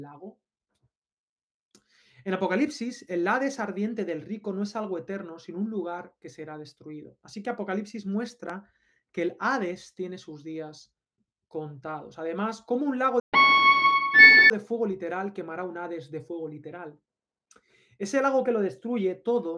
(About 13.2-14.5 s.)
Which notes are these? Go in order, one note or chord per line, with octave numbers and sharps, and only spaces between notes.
C#6
A6 C#7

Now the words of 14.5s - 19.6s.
de fuego literal quemará un Hades de fuego literal. Ese lago que lo destruye todo,